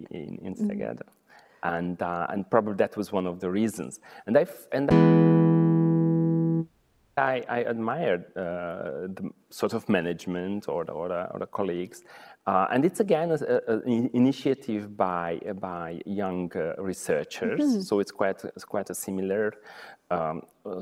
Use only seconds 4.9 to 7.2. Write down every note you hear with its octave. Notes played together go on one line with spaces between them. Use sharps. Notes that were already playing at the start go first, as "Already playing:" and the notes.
E3 G#3 B3